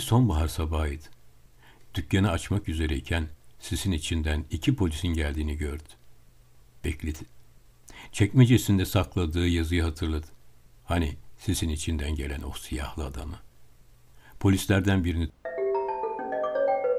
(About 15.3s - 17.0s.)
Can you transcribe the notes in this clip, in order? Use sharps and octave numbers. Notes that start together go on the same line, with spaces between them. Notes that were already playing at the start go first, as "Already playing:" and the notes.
E5
G4
A#5
A5
A4
C#4
D#5
D6
C#5
G5
B4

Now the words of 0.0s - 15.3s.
sonbahar sabahıydı. Dükkanı açmak üzereyken sisin içinden iki polisin geldiğini gördü. Bekledi. Çekmecesinde sakladığı yazıyı hatırladı. Hani sisin içinden gelen o siyahlı adamı. Polislerden birini